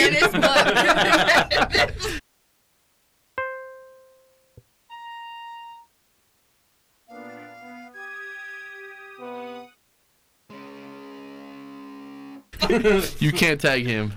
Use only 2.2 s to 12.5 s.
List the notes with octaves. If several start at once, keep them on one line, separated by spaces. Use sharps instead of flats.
C5
A#5
A#2 B3 D4 F5
B3
G4 D#6 G#6
C3 B3 F#5 D#6
G#3 C#4